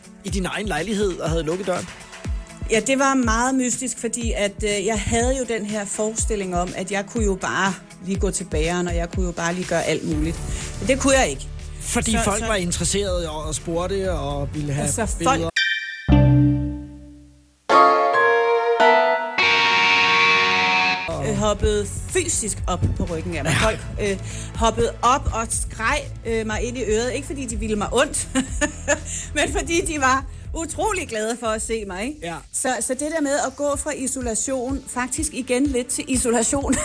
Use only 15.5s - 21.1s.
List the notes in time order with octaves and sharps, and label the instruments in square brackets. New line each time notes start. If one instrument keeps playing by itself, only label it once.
[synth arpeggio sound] G6 A6 A#6 D7
C2 D4
[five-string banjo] C#4 F4 [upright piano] A4 C#5 D#5 [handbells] F5
[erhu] A#4 [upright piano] C6 G#6
[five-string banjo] B3 [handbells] E5 A5 A#5
[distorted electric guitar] F#4 A#4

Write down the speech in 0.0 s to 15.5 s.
i din egen lejlighed og havde lukket døren? Ja, det var meget mystisk, fordi at øh, jeg havde jo den her forestilling om, at jeg kunne jo bare lige gå til bageren, og jeg kunne jo bare lige gøre alt muligt. Men det kunne jeg ikke. Fordi Så- folk så- var interesserede og spurgte og ville have Altså folk billeder.